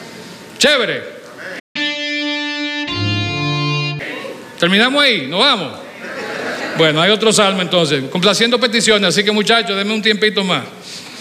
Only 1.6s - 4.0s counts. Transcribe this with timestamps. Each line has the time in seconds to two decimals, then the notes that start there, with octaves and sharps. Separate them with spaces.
1.76 D4
2.88 A#1 G#2 F4
3.30 D3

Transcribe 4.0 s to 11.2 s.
Terminamos ahí, nos vamos. Bueno, hay otro salmo entonces, complaciendo peticiones, así que muchachos, denme un tiempito más.